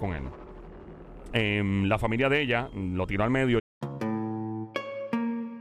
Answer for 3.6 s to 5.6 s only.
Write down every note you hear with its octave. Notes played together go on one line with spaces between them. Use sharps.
C#2
A2
C#5
A#3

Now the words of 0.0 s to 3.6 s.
con él. Em, la familia de ella lo tiró al medio.